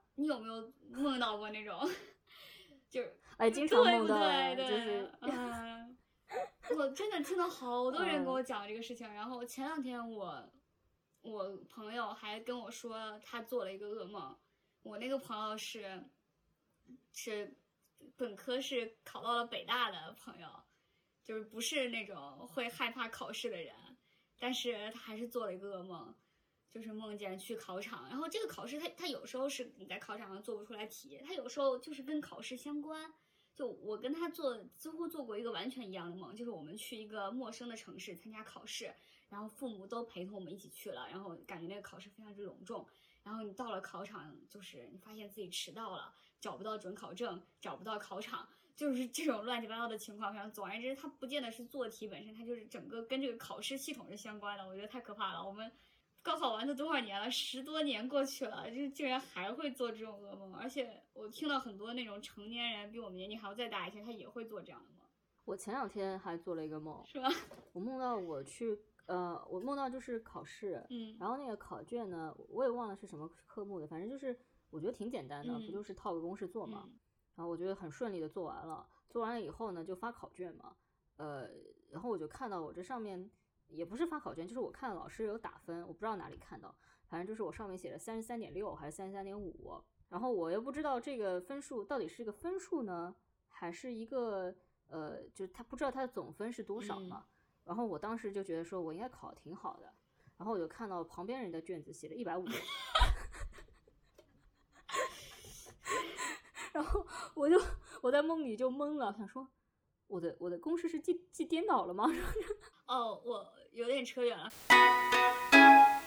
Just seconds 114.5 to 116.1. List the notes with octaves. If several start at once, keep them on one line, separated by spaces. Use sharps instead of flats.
B3 F#4 B5
B3 F#4
C#4 E4 G#4 G#5